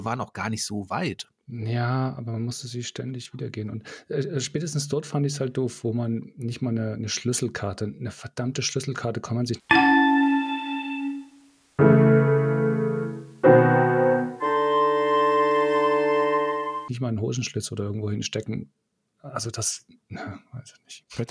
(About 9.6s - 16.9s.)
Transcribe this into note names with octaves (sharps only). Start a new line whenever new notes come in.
C#4 E4 F#5 A5
C#3 E3 A3
B2 D#3 B3 C4 F#4
D3 D#4 A5 C6